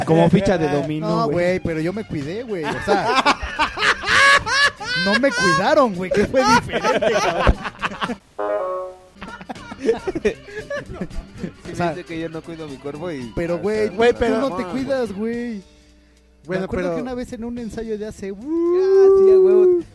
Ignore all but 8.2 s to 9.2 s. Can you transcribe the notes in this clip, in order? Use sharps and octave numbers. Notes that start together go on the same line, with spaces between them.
G#2
G#3
F#3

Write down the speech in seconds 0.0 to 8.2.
Como ficha de dominó, No, güey. güey, pero yo me cuidé, güey. O sea, no me cuidaron, güey, que fue diferente, cabrón.